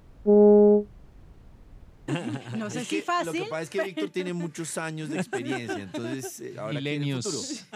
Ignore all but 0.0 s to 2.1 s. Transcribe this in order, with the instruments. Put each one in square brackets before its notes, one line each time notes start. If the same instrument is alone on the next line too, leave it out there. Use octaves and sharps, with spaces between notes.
[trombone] G#3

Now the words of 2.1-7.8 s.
no sé si fácil. Lo que pasa es que Víctor tiene muchos años de experiencia, entonces eh, ahora Milenios.